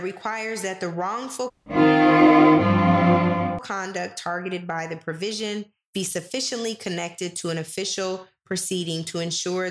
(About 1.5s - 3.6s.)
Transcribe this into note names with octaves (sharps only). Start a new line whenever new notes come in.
D#3 C4 F4
G2 F3 C4 F4